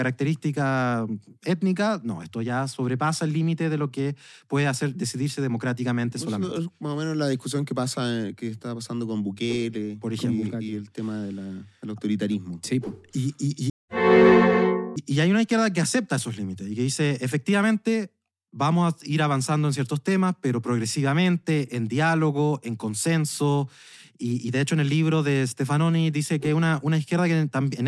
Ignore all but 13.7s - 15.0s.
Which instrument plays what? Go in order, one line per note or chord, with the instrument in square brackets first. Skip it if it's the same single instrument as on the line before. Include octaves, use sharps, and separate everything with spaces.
[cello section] F#3 A#3 F#4 A4 C5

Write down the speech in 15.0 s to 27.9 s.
hay una izquierda que acepta esos límites y que dice, efectivamente, vamos a ir avanzando en ciertos temas, pero progresivamente, en diálogo, en consenso, y, de hecho en el libro de Stefanoni dice que una, una izquierda que en